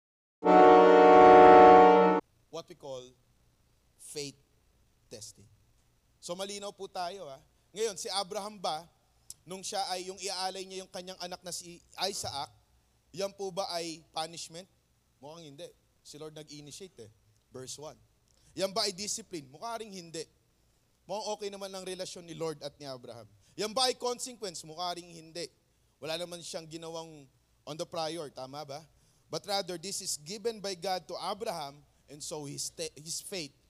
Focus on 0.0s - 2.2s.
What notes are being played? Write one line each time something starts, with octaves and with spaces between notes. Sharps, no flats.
F#3 D4 D#4 F#4 A4 A#4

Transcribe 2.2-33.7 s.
what we call faith testing. So malinaw po tayo ha. Ngayon, si Abraham ba, nung siya ay, yung iaalay niya yung kanyang anak na si Isaac, yan po ba ay punishment? Mukhang hindi. Si Lord nag-initiate eh. Verse 1. Yan ba ay discipline? Mukha ring hindi. Mukhang okay naman ang relasyon ni Lord at ni Abraham. Yan ba ay consequence? Mukha ring hindi. Wala naman siyang ginawang on the prior, tama ba? But rather, this is given by God to Abraham and so his, te- his faith